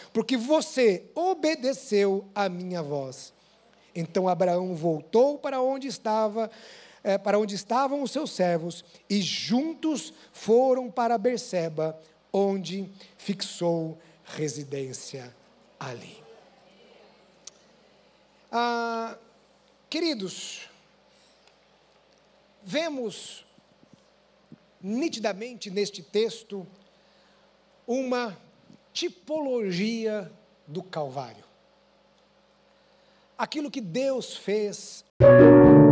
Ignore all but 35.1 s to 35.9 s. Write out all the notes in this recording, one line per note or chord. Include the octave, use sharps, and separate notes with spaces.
B2 C#5 D5
D4 F#4 A#4
D3 D#3 A3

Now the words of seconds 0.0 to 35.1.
porque você obedeceu a minha voz. Então Abraão voltou para onde estava é, para onde estavam os seus servos e juntos foram para Berseba, onde fixou residência ali. Ah, queridos, vemos nitidamente neste texto uma tipologia do Calvário. aquilo que Deus fez